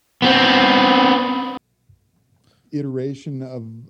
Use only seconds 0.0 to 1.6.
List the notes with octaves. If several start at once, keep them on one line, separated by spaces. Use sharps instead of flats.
B3 C4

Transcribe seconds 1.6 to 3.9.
iteration of